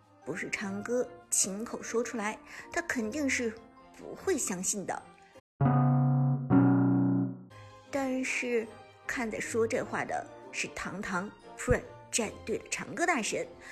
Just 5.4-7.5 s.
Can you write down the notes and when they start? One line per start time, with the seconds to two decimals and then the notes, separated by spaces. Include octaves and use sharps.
5.61 C#3 B3
6.50 B2 F#3 C#4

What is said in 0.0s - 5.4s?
不是长歌亲口说出来，他肯定是不会相信的。